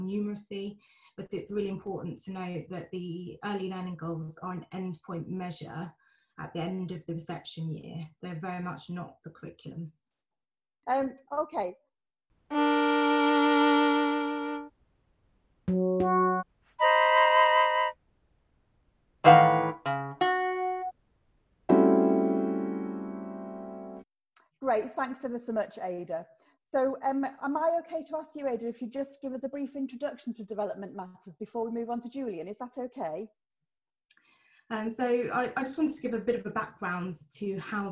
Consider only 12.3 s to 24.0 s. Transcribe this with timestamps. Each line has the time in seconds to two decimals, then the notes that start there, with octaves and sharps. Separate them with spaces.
12.53 D4 A#4
15.68 F#3
16.00 F#4
16.80 C5 D#5 A#5 B5
19.24 A2 D#3 E3 B4 F5 F#5
19.86 C#3
20.21 F#4
21.69 G3 A3 C4 C#4 E4 F#4